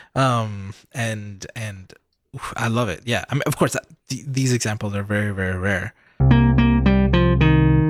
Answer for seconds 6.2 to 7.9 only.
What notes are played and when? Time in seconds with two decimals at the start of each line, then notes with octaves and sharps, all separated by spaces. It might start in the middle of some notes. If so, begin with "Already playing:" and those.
Already playing: C2 C3
6.31 A#3
6.58 A#3
6.86 G3
7.13 F3
7.41 D#3